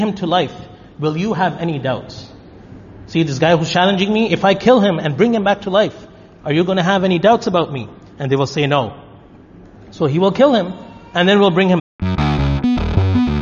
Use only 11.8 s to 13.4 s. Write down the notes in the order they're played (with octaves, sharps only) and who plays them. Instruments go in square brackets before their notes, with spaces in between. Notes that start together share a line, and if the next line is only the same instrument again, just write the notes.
[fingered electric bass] F#2
D2
C#2
B3
D#1
F#2
B3
D2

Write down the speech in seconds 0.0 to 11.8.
him to life, will you have any doubts? See this guy who's challenging me, if I kill him and bring him back to life, are you going to have any doubts about me? And they will say no. So he will kill him and then we'll bring him